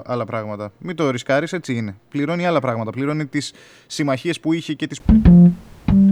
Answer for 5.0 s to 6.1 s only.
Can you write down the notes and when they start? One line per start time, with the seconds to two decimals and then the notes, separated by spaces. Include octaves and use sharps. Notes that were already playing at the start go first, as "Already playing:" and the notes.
5.09 A3
5.25 F3
5.88 G3